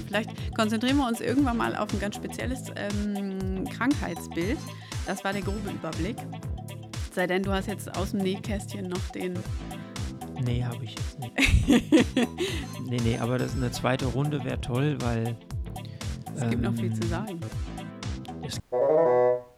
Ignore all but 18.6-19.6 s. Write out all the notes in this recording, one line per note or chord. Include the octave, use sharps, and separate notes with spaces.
B2
C#3
D#3
E3
B2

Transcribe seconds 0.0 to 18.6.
Vielleicht konzentrieren wir uns irgendwann mal auf ein ganz spezielles ähm, Krankheitsbild. Das war der grobe Überblick. Sei denn, du hast jetzt aus dem Nähkästchen noch den. Nee, habe ich jetzt nicht. nee, nee, aber das eine zweite Runde wäre toll, weil es gibt noch viel zu ähm, sagen. Es